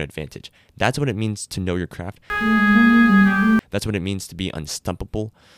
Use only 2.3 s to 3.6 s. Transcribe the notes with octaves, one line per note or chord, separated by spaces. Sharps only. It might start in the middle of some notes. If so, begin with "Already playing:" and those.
Already playing: G#4
A3
G#3
A#3
A#3
G3
G3 G4
A3